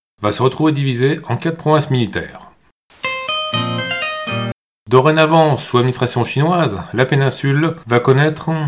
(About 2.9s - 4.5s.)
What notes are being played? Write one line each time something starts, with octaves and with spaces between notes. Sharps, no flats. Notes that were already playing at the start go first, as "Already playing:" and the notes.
C5
D#5
A#2 F3 C4 D#5
C5
F5
D#5
A#2 G3 A#3 D#5